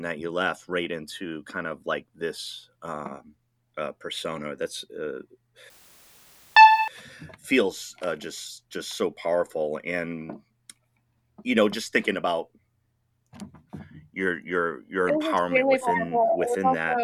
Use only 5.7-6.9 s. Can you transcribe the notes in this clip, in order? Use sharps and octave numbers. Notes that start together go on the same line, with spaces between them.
A5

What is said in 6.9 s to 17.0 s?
feels uh, just just so powerful. And you know just thinking about your your your empowerment within within that